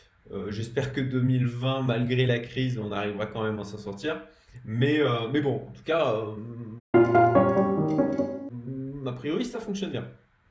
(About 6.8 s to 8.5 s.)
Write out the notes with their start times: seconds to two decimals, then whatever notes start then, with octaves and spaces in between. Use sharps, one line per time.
6.94 A#2 F4 F5
7.14 A#2 F4 F5
7.35 G3 C#4 C#5
7.56 G3
7.77 D#3
7.98 C#4
8.19 C#4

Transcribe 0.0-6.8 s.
J'espère que 2020, malgré la crise, on arrivera quand même à s'en sortir. Mais, mais bon, en tout cas,